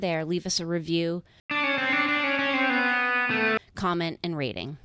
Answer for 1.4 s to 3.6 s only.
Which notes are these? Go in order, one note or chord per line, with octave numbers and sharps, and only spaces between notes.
D4
C#4
C4
D4
D4
C#4
C#4
C4
B3
A3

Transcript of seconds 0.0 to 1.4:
there, leave us a review,